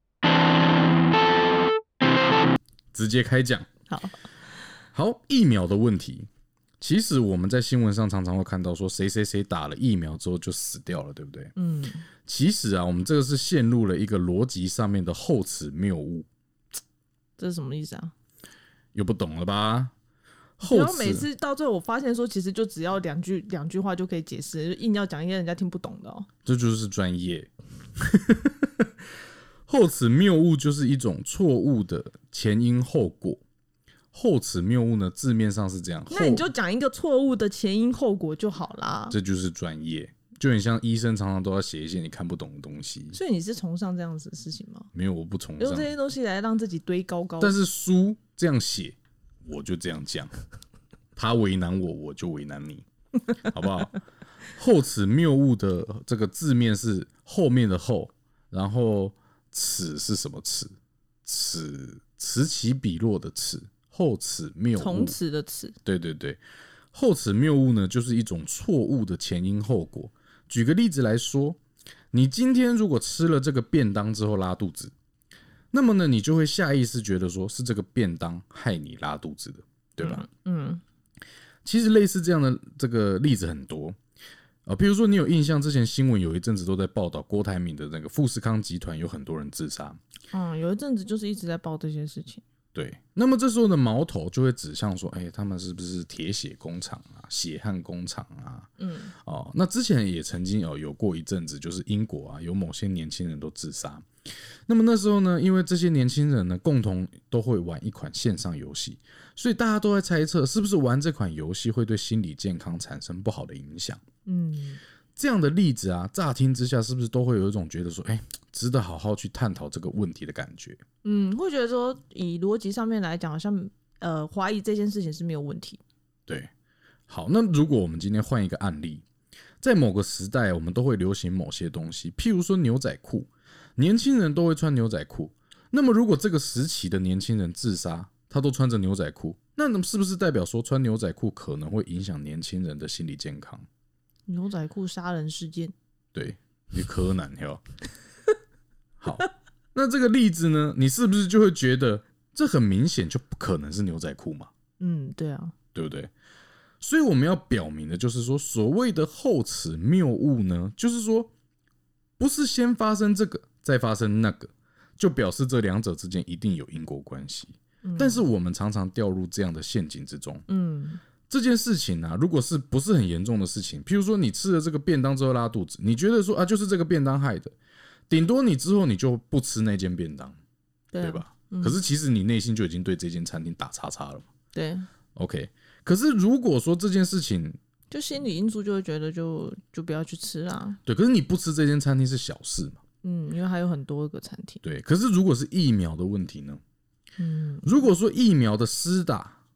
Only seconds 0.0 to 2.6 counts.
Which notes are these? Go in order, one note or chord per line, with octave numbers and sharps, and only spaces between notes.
E2 E3 C4 D4
A4
C3 E3 C4
C5
A4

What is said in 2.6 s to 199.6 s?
直接开讲。好，好，疫苗的问题，其实我们在新闻上常常会看到说谁谁谁打了疫苗之后就死掉了，对不对？嗯，其实啊，我们这个是陷入了一个逻辑上面的后此谬误，这是什么意思啊？又不懂了吧？然后每次到最后，我发现说，其实就只要两句两句话就可以解释，就硬要讲一些人家听不懂的哦。这就是专业。后此谬误就是一种错误的前因后果。后此谬误呢，字面上是这样，后那你就讲一个错误的前因后果就好啦。这就是专业，就很像医生常常都要写一些你看不懂的东西。所以你是崇尚这样子的事情吗？没有，我不崇尚用这，些东西来让自己堆高高。但是书这样写，我就这样讲。他为难我，我就为难你，好不好？后此谬误的这个字面是后面的后，然后此是什么此？此此起彼落的齿，后此谬误从。此的此，对对对，后此谬误呢，就是一种错误的前因后果。举个例子来说，你今天如果吃了这个便当之后拉肚子，那么呢，你就会下意识觉得说是这个便当害你拉肚子的，对吧？嗯，其实类似这样的这个例子很多啊，比如说你有印象，之前新闻有一阵子都在报道郭台铭的那个富士康集团有很多人自杀，嗯，有一阵子就是一直在报这些事情。对，那么这时候的矛头就会指向说，哎、他们是不是铁血工厂啊、血汗工厂啊？嗯，哦，那之前也曾经有有过一阵子，就是英国啊，有某些年轻人都自杀。那么那时候呢，因为这些年轻人呢，共同都会玩一款线上游戏，所以大家都在猜测，是不是玩这款游戏会对心理健康产生不好的影响？嗯，这样的例子啊，乍听之下是不是都会有一种觉得说，哎、值得好好去探讨这个问题的感觉？嗯，会觉得说以逻辑上面来讲，好像呃怀疑这件事情是没有问题。对，好，那如果我们今天换一个案例，在某个时代，我们都会流行某些东西，譬如说牛仔裤，年轻人都会穿牛仔裤。那么，如果这个时期的年轻人自杀，他都穿着牛仔裤，那那么是不是代表说穿牛仔裤可能会影响年轻人的心理健康？牛仔裤杀人事件，对，你柯南哟。好，那这个例子呢，你是不是就会觉得这很明显就不可能是牛仔裤嘛？嗯，对啊，对不对？所以我们要表明的就是说，所谓的后此谬误呢，就是说，不是先发生这个再发生那个，就表示这两者之间一定有因果关系。但是我们常常掉入这样的陷阱之中。嗯，这件事情啊、如果是不是很严重的事情，譬如说你吃了这个便当之后拉肚子，你觉得说啊，就是这个便当害的，顶多你之后你就不吃那间便当，对？吧？可是其实你内心就已经对这间餐厅打叉叉了嘛。对，OK，可是如果说这件事情就心理因素就会觉得就就不要去吃啦。对，可是你不吃这间餐厅是小事嘛？嗯，因为还有很多个餐厅。对，可是如果是疫苗的问题呢？嗯，如果说疫苗的施打